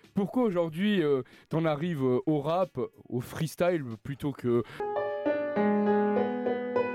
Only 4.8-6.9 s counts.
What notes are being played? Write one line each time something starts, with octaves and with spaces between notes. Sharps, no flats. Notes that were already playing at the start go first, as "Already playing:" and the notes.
Already playing: G#4
D5
D4
G#3
G#4
B3
B3
B4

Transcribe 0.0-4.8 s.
pourquoi aujourd'hui euh, t'en arrives euh, au rap, au freestyle, plutôt que